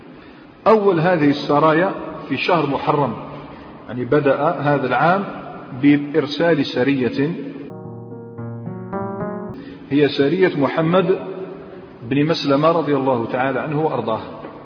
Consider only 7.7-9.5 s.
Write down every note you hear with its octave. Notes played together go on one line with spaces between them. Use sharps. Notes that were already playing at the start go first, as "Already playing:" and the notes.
Already playing: A#2 D#3 F#3
A#2
A#3
A#2
F#3
A2 G3
F#3 G#3